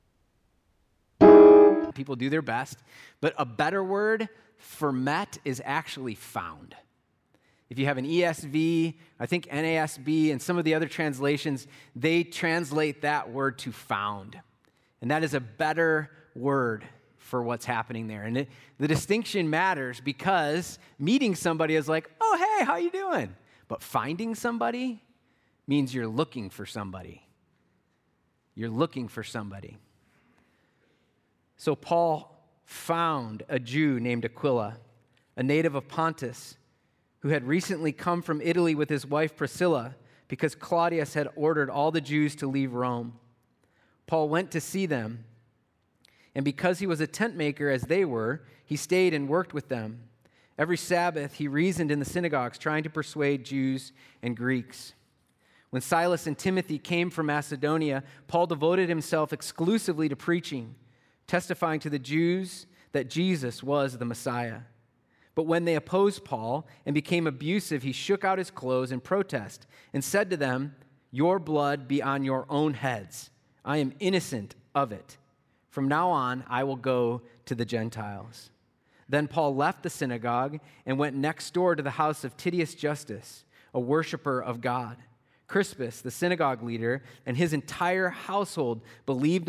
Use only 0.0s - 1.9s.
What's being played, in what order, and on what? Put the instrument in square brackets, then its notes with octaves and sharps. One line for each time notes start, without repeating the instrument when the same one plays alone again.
[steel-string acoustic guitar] G3 G#4 [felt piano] D#4 E4